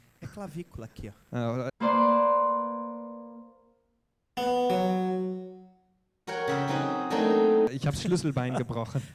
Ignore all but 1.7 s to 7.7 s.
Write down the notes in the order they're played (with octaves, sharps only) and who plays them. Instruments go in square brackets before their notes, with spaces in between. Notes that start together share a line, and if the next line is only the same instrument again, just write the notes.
[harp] A#3 B4 C5 D5 C6
[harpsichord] B3
F#3
[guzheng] F#4 A#4 C#5 G5
C#3 E5 G5
F#3 C4 D#4 F#4 G#4
F#3 A3 A#3 C4 D4 D#4